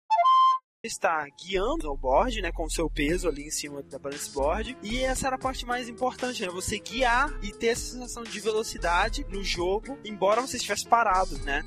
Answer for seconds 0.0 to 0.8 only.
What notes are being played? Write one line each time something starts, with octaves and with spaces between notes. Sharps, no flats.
A5
F5
C6